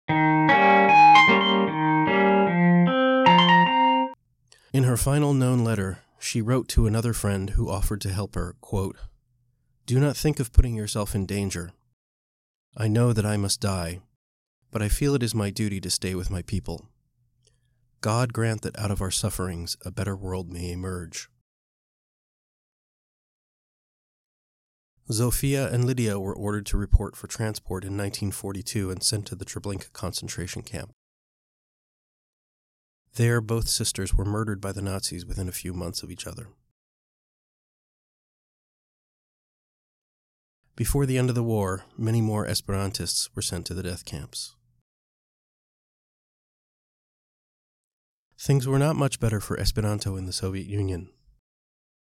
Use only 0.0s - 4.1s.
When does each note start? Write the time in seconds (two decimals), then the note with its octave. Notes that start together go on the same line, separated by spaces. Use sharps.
0.09 D#3
0.49 G3 A#3 C#4
0.88 D#3 G#5
1.15 C6
1.28 G3 A#3 C#4
1.41 C6
1.68 D#3
2.07 G3 A#3 C#4
2.47 F3
2.87 C4
3.26 F3 A#5
3.38 C6
3.49 A#5
3.66 C4 A#5